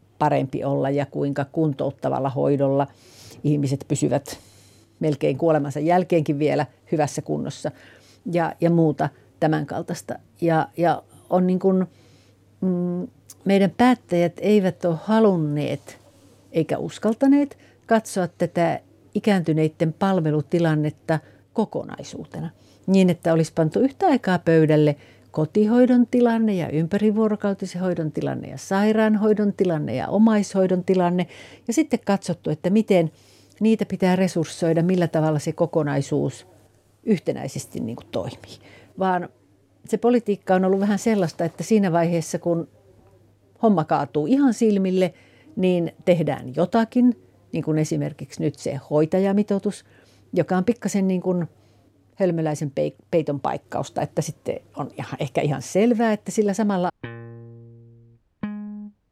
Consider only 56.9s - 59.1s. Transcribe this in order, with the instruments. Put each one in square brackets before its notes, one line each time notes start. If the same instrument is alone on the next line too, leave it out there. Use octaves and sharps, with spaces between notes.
[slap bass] A#2
G#3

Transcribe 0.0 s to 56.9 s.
parempi olla ja kuinka kuntouttavalla hoidolla ihmiset pysyvät melkein kuolemansa jälkeenkin vielä hyvässä kunnossa ja, ja muuta tämän kaltaista. Ja, ja on niin kuin, mm, meidän päättäjät eivät ole halunneet eikä uskaltaneet katsoa tätä ikääntyneiden palvelutilannetta kokonaisuutena. Niin, että olisi pantu yhtä aikaa pöydälle kotihoidon tilanne ja ympärivuorokautisen hoidon tilanne ja sairaanhoidon tilanne ja omaishoidon tilanne. Ja sitten katsottu, että miten niitä pitää resurssoida, millä tavalla se kokonaisuus yhtenäisesti niin kuin toimii. Vaan se politiikka on ollut vähän sellaista, että siinä vaiheessa, kun homma kaatuu ihan silmille, niin tehdään jotakin, niin kuin esimerkiksi nyt se hoitajamitoitus, joka on pikkasen niin kuin hölmöläisen peiton paikkausta, että sitten on ihan, ehkä ihan selvää, että sillä samalla